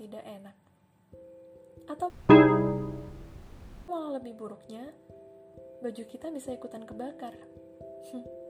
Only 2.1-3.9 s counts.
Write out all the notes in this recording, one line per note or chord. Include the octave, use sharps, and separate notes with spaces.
C3 G3 D#4 E4 G#4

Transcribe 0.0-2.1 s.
tidak enak. Atau